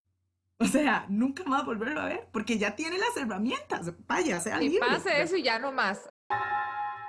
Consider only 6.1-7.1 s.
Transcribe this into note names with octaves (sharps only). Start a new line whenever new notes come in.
G#5 C6 E6 F6 A6 A#6